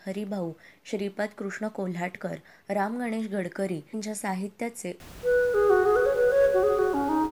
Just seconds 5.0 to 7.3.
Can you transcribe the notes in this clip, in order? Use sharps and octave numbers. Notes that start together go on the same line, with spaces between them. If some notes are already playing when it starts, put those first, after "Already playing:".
B4
G#4
F#4
G#4
B4
C#5
B4
C#5
F#4
G#4
F#4
C#4
D#4